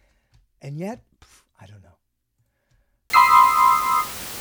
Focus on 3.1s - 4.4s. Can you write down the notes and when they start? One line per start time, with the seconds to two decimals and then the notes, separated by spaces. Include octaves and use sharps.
3.13 B5 C6 D#6 E6 C7